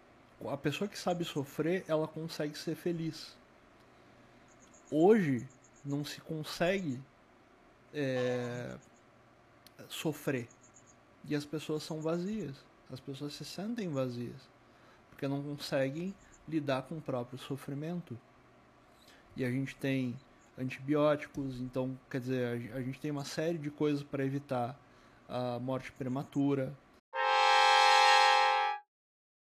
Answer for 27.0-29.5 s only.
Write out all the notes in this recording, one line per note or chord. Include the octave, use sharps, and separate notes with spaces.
G4 A4 C5 G#5 A#5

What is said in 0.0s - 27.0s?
a pessoa que sabe sofrer, ela consegue ser feliz. Hoje não se consegue é, sofrer. E as pessoas são vazias. As pessoas se sentem vazias. Porque não conseguem lidar com o próprio sofrimento. E a gente tem antibióticos, então, quer dizer, a, gente tem uma série de coisas para evitar a morte prematura.